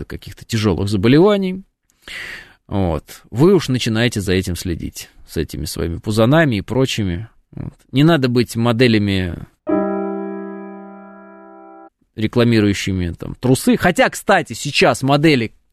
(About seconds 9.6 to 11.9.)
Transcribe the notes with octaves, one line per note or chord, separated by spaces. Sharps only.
G3 E4 D#5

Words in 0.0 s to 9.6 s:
каких-то тяжелых заболеваний, вот, вы уж начинаете за этим следить, с этими своими пузанами и прочими. Вот. Не надо быть моделями,